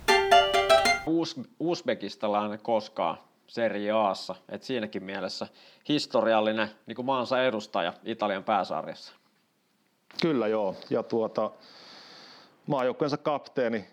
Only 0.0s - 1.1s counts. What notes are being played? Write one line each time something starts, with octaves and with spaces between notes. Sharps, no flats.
G4 F5 A5
D5 F5 A5
G4 F5
E5 G5
G4
F5